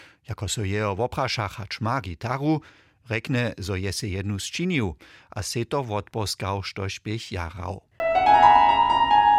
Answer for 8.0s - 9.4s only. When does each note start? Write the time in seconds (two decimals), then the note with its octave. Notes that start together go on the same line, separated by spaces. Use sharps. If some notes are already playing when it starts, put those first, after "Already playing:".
Already playing: E5
8.15 F#5
8.26 G#5
8.34 A#5
8.43 B5
8.69 A#5
8.90 A#5
9.11 G#5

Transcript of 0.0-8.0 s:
Jako so jeho hacz ma gitaru, rekne, zo je se jednu a se to wotposkał, štož bych jarał.